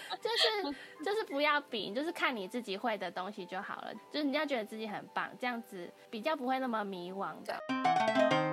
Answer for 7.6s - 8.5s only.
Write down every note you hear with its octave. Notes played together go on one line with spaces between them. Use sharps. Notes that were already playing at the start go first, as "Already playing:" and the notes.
Already playing: D#5
C4
E3 F#5
A3 F#5
E5
C4 D#5
D#3 C5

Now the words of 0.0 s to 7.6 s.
就是就是不要比，就是看你自己会的东西就好了。就是你要觉得自己很棒，这样子比较不会那么迷惘的。